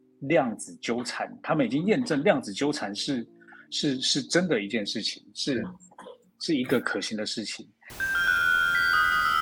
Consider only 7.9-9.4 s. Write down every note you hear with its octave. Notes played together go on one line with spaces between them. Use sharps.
G6
F6
F#6
B6
D#6
D#6
E6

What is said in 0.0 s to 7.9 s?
量子纠缠，他们已经验证量子纠缠是是是真的一件事情，是是一个可行的事情。